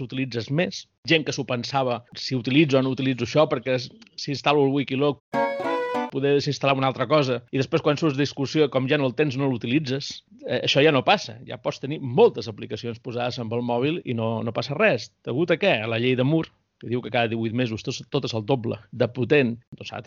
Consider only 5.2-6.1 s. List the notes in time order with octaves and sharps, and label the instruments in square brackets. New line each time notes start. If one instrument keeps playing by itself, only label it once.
[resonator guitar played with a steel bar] A#3 C#4 [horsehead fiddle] C#5
[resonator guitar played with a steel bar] F#4
[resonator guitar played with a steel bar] C#4 E4 [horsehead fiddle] B4
[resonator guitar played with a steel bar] B3 D4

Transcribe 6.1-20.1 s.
poder desinstal·lar una altra cosa, i després quan surts discussió, com ja no el tens, no l'utilitzes. Eh, això ja no passa. Ja pots tenir moltes aplicacions posades amb el mòbil i no, no passa res. Degut a què? A la llei de Moore, que diu que cada 18 mesos tot, tot és el doble de potent, doncs ara